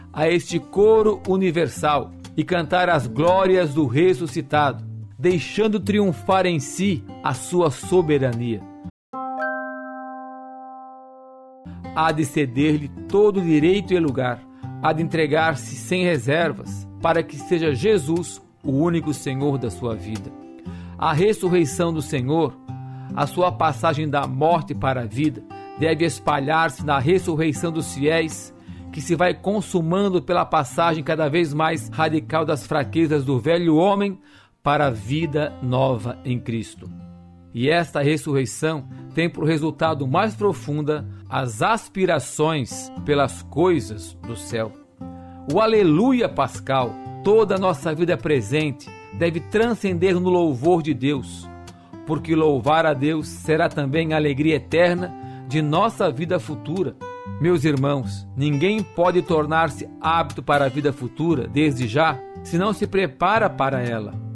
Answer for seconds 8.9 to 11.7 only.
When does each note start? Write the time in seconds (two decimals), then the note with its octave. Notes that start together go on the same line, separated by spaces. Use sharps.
9.13 C4
9.38 D#5 E6 G6